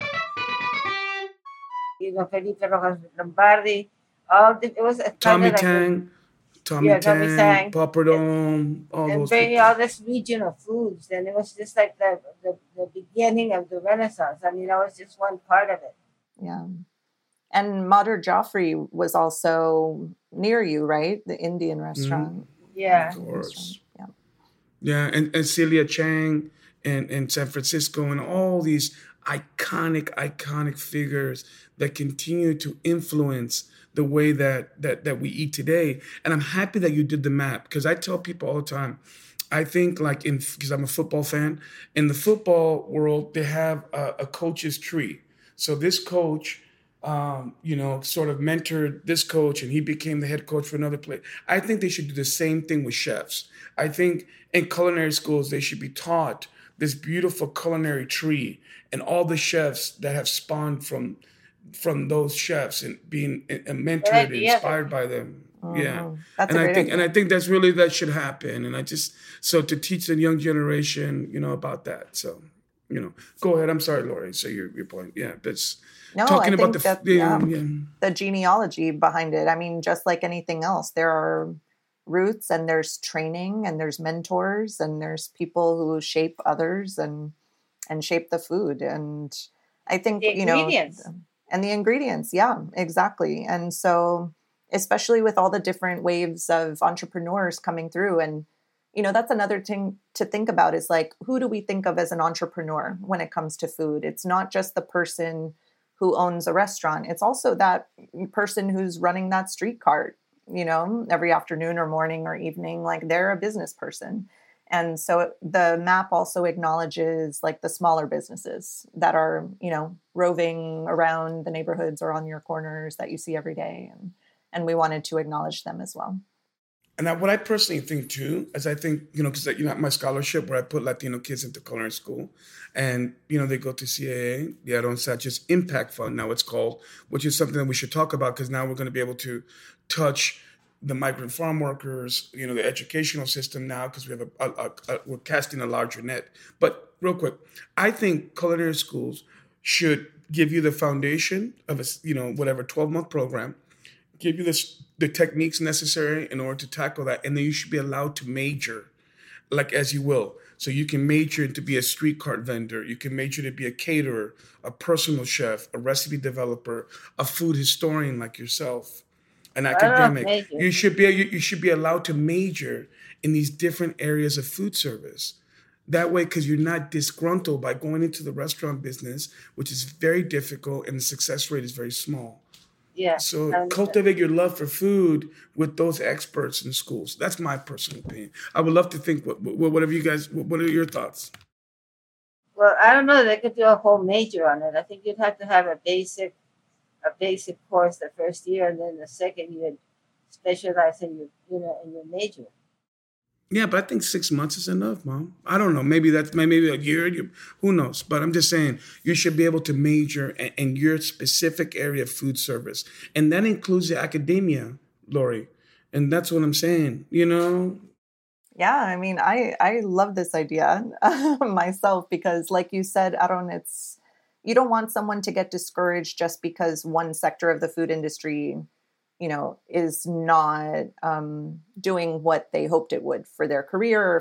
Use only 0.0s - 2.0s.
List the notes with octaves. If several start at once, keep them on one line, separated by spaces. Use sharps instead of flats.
D5 C#6
E5
D6
B4
B4
B4
C#5
G4
C#6
B5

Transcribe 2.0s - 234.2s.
You know, Felipe Rojas Lombardi. All the, it was a Tommy like Tang, Tommy yeah, Tang, Tommy Tang, Papadom, all and those. bringing all this regional foods, and it was just like the, the the beginning of the Renaissance. I mean, I was just one part of it. Yeah. And Madhur Jaffrey was also near you, right? The Indian restaurant. Mm-hmm. Yeah. Of course. Yeah. Yeah, and, and Celia Chang in, in San Francisco and all these iconic, iconic figures that continue to influence the way that that that we eat today. And I'm happy that you did the map because I tell people all the time. I think like in because I'm a football fan in the football world they have a, a coach's tree. So this coach um, you know, sort of mentored this coach and he became the head coach for another place. I think they should do the same thing with chefs. I think in culinary schools, they should be taught this beautiful culinary tree and all the chefs that have spawned from from those chefs and being mentored and inspired by them. Mm-hmm. Yeah. That's and I think idea. and I think that's really that should happen. And I just so to teach the young generation, you know, about that. So, you know, go ahead. I'm sorry, Lori. Say your your point. Yeah, that's no, talking I about the that, yeah, yeah. the genealogy behind it. I mean, just like anything else, there are roots and there's training and there's mentors and there's people who shape others and and shape the food and I think you know and the ingredients, yeah, exactly. And so especially with all the different waves of entrepreneurs coming through and you know that's another thing to think about is like who do we think of as an entrepreneur when it comes to food it's not just the person who owns a restaurant. It's also that person who's running that street cart, you know, every afternoon or morning or evening. Like they're a business person. And so the map also acknowledges like the smaller businesses that are, you know, roving around the neighborhoods or on your corners that you see every day. And, and we wanted to acknowledge them as well and I, what I personally think too is I think you know because you know my scholarship where I put Latino kids into culinary school, and you know they go to CAA, the Aaron Sanchez Impact Fund now it's called, which is something that we should talk about because now we're going to be able to touch the migrant farm workers, you know the educational system now because we have a, a, a, we're casting a larger net. But real quick, I think culinary schools should give you the foundation of a you know whatever twelve month program give you this, the techniques necessary in order to tackle that, and then you should be allowed to major, like as you will. So you can major to be a street cart vendor, you can major to be a caterer, a personal chef, a recipe developer, a food historian like yourself, an academic. You should be you, you should be allowed to major in these different areas of food service. That way, because you're not disgruntled by going into the restaurant business, which is very difficult and the success rate is very small. Yeah. So cultivate your love for food with those experts in schools. That's my personal opinion. I would love to think what, what whatever you guys. What are your thoughts? Well, I don't know. They could do a whole major on it. I think you'd have to have a basic, a basic course the first year, and then the second year specialize in your, you know, in your major. Yeah, but I think six months is enough, mom. I don't know. Maybe that's maybe a year. Who knows? But I'm just saying you should be able to major in, in your specific area of food service, and that includes the academia, Lori. And that's what I'm saying. You know. Yeah, I mean, I I love this idea myself because, like you said, Aaron, it's you don't want someone to get discouraged just because one sector of the food industry you know is not um, doing what they hoped it would for their career or